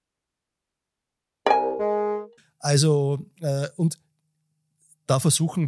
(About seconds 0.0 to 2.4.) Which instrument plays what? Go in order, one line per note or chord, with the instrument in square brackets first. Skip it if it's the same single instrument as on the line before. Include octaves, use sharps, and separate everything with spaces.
[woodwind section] C2 [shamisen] A#4 G#5
[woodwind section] G#3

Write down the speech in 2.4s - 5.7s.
Also, äh, und da versuchen